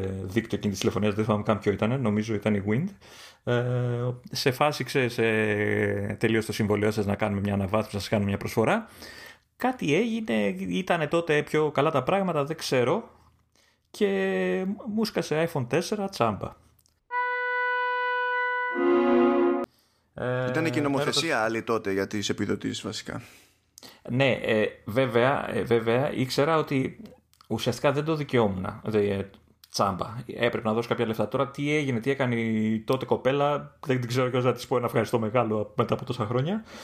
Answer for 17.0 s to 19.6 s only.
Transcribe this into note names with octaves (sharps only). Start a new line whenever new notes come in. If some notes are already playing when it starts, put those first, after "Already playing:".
B4
B3 C#4 F4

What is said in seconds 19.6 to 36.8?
Ε, ήταν και η νομοθεσία άλλη τότε για τις επιδοτήσεις βασικά. Ναι, ε, βέβαια, ε, βέβαια ήξερα ότι ουσιαστικά δεν το δικαιόμουν. Δηλαδή, τσάμπα. Έπρεπε να δώσω κάποια λεφτά. Τώρα τι έγινε, τι έκανε η τότε κοπέλα, δεν ξέρω ποιο να της πω ένα ευχαριστώ μεγάλο μετά από τόσα χρόνια.